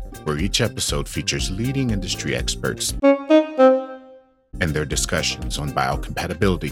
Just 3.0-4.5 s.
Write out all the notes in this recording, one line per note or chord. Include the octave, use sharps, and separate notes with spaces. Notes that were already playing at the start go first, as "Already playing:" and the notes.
C#4
D#4
C4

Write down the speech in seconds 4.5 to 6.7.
and their discussions on biocompatibility